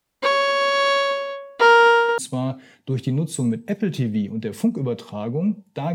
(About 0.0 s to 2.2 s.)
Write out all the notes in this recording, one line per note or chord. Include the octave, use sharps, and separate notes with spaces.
C#5
A#4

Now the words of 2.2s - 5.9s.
zwar durch die Nutzung mit Apple TV und der Funkübertragung. Da